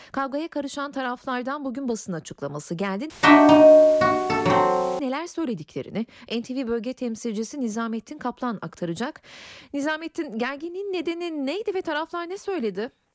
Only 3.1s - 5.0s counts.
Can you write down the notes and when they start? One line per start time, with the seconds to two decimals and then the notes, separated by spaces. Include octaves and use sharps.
3.23 D4 D#4 F#4 D#5 E5 G5
3.49 D#4
4.01 F#4
4.30 A4
4.45 F#3 C4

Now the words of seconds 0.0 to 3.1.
Kavgaya karışan taraflardan bugün basın açıklaması geldi.